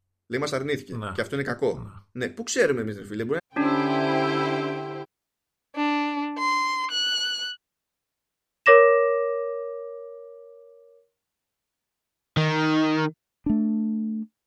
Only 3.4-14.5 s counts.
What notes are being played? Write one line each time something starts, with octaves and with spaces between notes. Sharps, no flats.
D3 C#4 D4 E4 G4 C5 G5
D4
C6
F#6
A#4 C#5 D6 A#6 E7
D#3
A3 D4